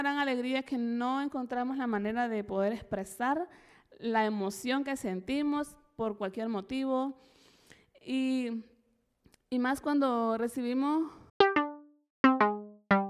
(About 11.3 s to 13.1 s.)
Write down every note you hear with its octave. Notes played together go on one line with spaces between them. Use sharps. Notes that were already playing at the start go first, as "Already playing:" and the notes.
G4
D4
C4
G#3
G3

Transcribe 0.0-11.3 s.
gran alegría que no encontramos la manera de poder expresar la emoción que sentimos por cualquier motivo. Y, y más cuando recibimos